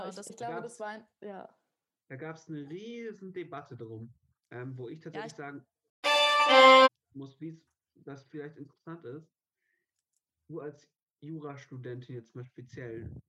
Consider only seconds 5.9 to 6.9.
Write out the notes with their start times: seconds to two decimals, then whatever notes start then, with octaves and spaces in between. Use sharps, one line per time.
6.04 D5 A5
6.48 C4